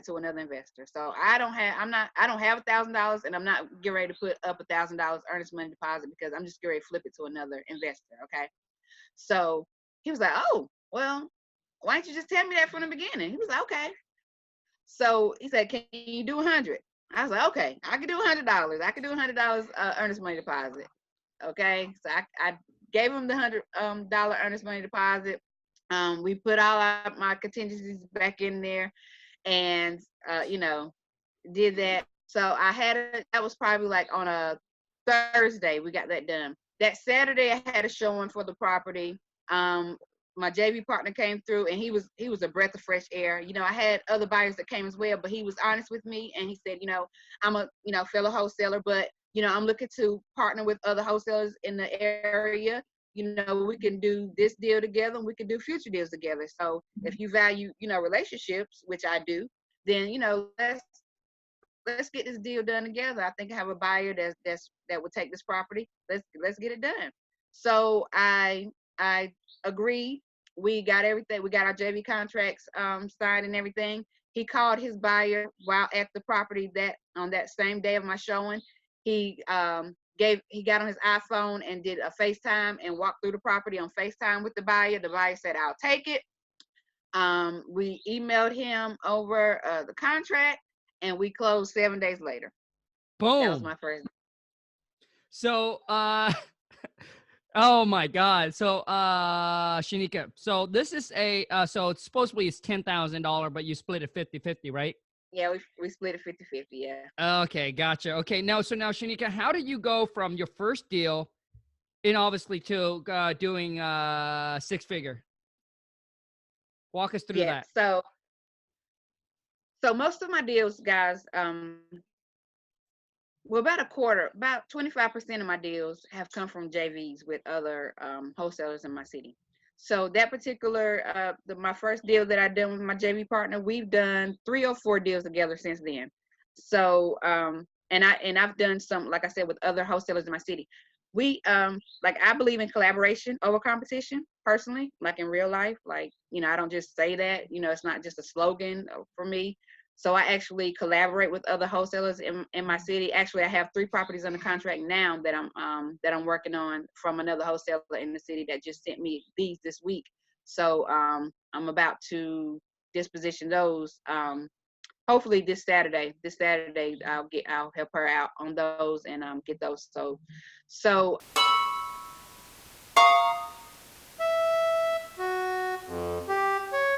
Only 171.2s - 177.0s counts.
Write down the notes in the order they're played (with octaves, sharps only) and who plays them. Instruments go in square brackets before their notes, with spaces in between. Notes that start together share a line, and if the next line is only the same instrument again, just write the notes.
[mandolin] B5 C#6 E6
F5 A#5 C#6 D#6
[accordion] E5
F#4
F2
G4
C#5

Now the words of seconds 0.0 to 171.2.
it to another investor. So I don't have, I'm not, I don't have a thousand dollars, and I'm not getting ready to put up a thousand dollars earnest money deposit because I'm just getting ready to flip it to another investor. Okay. So he was like, "Oh, well, why didn't you just tell me that from the beginning?" He was like, "Okay." So he said, "Can you do a hundred? I was like, "Okay, I can do a hundred dollars. I can do a hundred dollars uh, earnest money deposit." Okay, so I, I gave him the hundred um, earnest money deposit. Um, we put all our, my contingencies back in there, and uh, you know, did that. So I had a, that was probably like on a Thursday. We got that done. That Saturday, I had a showing for the property. Um, my JV partner came through, and he was he was a breath of fresh air. You know, I had other buyers that came as well, but he was honest with me, and he said, you know, I'm a you know fellow wholesaler, but you know, I'm looking to partner with other wholesalers in the area. You know, we can do this deal together, and we can do future deals together. So if you value, you know, relationships, which I do, then you know, let's let's get this deal done together. I think I have a buyer that's that's that would take this property. Let's let's get it done. So I I agreed. We got everything. We got our JV contracts um, signed and everything. He called his buyer while at the property that on that same day of my showing. He um, gave he got on his iPhone and did a FaceTime and walked through the property on FaceTime with the buyer. The buyer said, "I'll take it." Um, we emailed him over uh, the contract and we closed seven days later. Boom. That was my first. So, uh, oh my God. So, uh, Shaneka, so this is a, uh, so it's supposedly it's $10,000, but you split it 50 50, right? Yeah, we, we split it 50 50. Yeah. Okay. Gotcha. Okay. Now, so now, Shaneka, how did you go from your first deal and obviously to uh, doing uh, six figure? Walk us through yeah, that. So, so most of my deals, guys, um, well, about a quarter, about 25% of my deals have come from JVs with other um, wholesalers in my city. So that particular, uh, the, my first deal that I done with my JV partner, we've done three or four deals together since then. So, um, and I and I've done some, like I said, with other wholesalers in my city. We, um, like I believe in collaboration over competition personally, like in real life. Like you know, I don't just say that. You know, it's not just a slogan uh, for me. So I actually collaborate with other wholesalers in, in my city. Actually, I have three properties under contract now that I'm um, that I'm working on from another wholesaler in the city that just sent me these this week. So um, I'm about to disposition those. Um, hopefully this Saturday. This Saturday I'll get I'll help her out on those and um, get those. So so